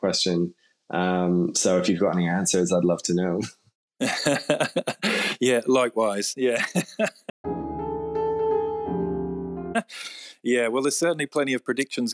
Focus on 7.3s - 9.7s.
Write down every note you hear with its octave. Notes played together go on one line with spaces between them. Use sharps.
D2 C#3 E3 G#4
A4
A4
A4
G#4
D2 C3 F3 G4
F4